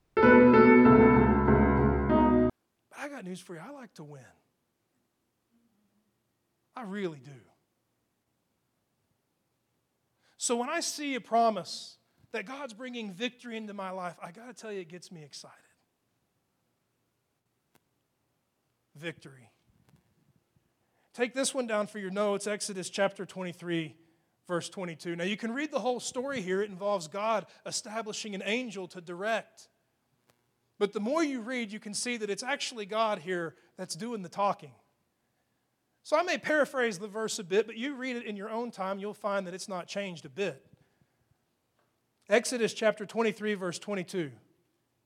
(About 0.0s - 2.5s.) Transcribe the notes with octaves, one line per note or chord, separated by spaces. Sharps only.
A4
B2 B4
B2 A4
C#2 A4
C#2
C#2
C#2
B2 D#4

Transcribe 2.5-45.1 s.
But I got news for you I like to win. I really do. So when I see a promise that God's bringing victory into my life, I got to tell you, it gets me excited. Victory. Take this one down for your notes Exodus chapter 23, verse 22. Now, you can read the whole story here. It involves God establishing an angel to direct. But the more you read, you can see that it's actually God here that's doing the talking. So I may paraphrase the verse a bit, but you read it in your own time, you'll find that it's not changed a bit. Exodus chapter 23, verse 22.